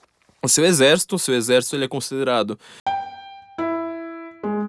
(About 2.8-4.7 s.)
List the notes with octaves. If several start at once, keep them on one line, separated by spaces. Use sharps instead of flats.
G5
E4
G#3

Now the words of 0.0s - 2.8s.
o seu exército, o seu exército ele é considerado